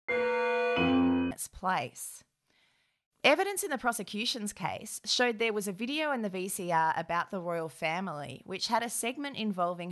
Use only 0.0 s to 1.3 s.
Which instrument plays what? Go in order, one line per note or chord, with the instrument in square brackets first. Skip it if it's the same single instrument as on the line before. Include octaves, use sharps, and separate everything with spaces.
[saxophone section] A#3 B4 [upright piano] C7
[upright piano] F2 D#7 F#7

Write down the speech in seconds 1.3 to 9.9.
its place. Evidence in the prosecution's case showed there was a video in the VCR about the royal family, which had a segment involving